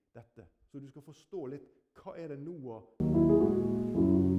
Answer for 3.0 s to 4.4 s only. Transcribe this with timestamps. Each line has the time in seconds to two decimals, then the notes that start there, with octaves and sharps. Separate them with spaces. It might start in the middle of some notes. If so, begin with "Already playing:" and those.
Already playing: D#2 D#3 F#3
3.14 E4
3.29 G#4
3.40 A#2 G#3 F#4
3.94 F#2 C#3 F#3 E4
4.14 F#4